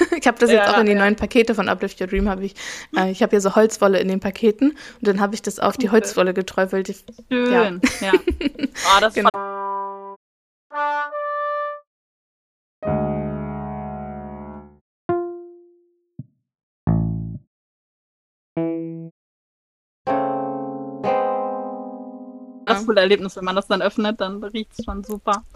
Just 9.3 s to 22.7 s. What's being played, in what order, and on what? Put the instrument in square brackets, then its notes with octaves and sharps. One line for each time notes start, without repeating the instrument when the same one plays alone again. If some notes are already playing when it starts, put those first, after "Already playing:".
[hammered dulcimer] G3
[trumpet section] D4
D5
[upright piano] D2 G#3 D#5
[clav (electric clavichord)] F4
A1
[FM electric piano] E3
[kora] C#3 A3 C4
G#3 B3 C4 C5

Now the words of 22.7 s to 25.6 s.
war das coole Erlebnis. Wenn man das dann öffnet, dann riecht es schon super.